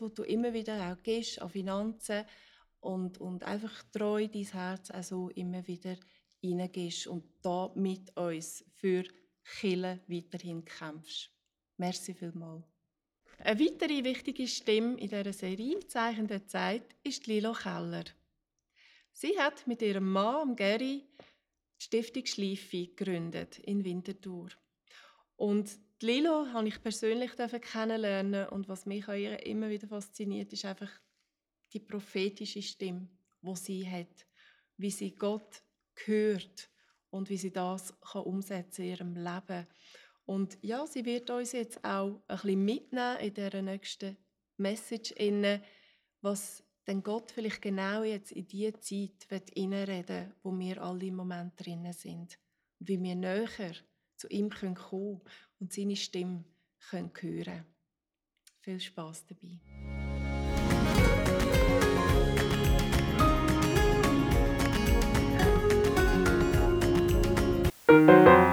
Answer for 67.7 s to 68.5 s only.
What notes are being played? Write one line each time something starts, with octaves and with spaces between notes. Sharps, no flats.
D#3 A#4
F#3 C5
F2 C5